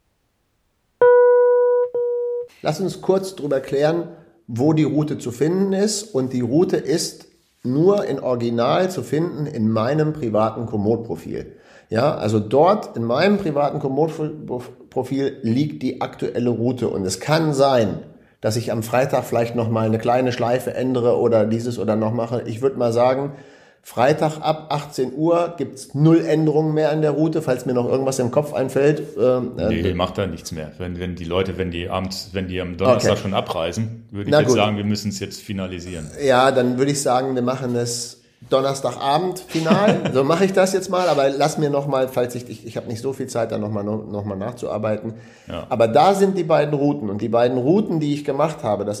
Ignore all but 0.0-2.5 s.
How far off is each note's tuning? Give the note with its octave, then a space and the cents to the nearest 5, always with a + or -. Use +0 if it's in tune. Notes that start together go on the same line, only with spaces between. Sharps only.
B4 -15
B4 -40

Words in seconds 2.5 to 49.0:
Lass uns kurz drüber klären, wo die Route zu finden ist und die Route ist nur in Original zu finden in meinem privaten Komoot-Profil. Ja, also dort in meinem privaten Komoot-Profil liegt die aktuelle Route und es kann sein, dass ich am Freitag vielleicht noch mal eine kleine Schleife ändere oder dieses oder noch mache. Ich würde mal sagen, Freitag ab 18 Uhr gibt's null Änderungen mehr an der Route, falls mir noch irgendwas im Kopf einfällt. Ähm, äh, nee, macht da nichts mehr. Wenn, wenn die Leute, wenn die abends, wenn die am Donnerstag okay. schon abreisen, würde ich Na jetzt gut. sagen, wir müssen es jetzt finalisieren. Ja, dann würde ich sagen, wir machen es Donnerstagabend final. so mache ich das jetzt mal, aber lass mir noch mal, falls ich, ich, ich habe nicht so viel Zeit, da noch mal, noch mal nachzuarbeiten. Ja. Aber da sind die beiden Routen und die beiden Routen, die ich gemacht habe, das